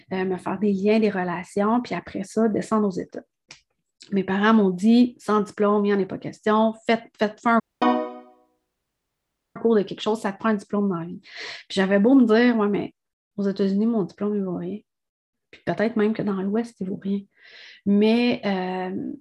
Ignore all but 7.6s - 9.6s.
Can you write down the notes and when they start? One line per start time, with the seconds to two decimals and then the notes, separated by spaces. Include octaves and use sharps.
7.82 B3 D#4 F#4 B4 D#5